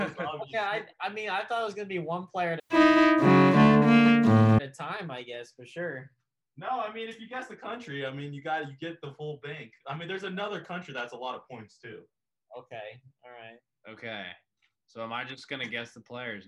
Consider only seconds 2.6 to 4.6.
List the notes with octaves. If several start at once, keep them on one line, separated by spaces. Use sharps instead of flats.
D#4 E4
C#3 F#3
D3 A3
A#3
A2